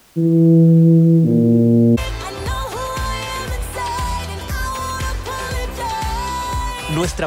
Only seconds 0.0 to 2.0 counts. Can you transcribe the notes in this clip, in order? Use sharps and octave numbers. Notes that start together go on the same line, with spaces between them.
E3
A#2